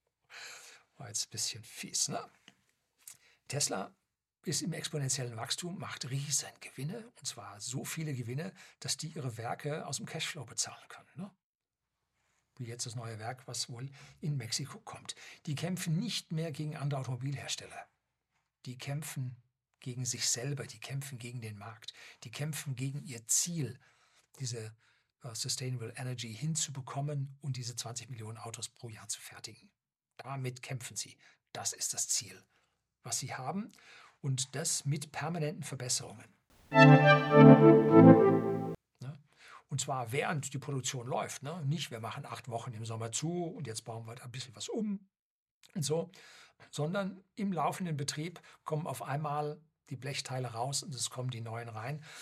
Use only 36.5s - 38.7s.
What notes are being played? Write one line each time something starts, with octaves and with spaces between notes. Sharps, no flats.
D3 C4 E5 A5
D5 G5
D3 A3 C4 A4 D5
E4 A4
A2 E3 C4 E4 A4
G4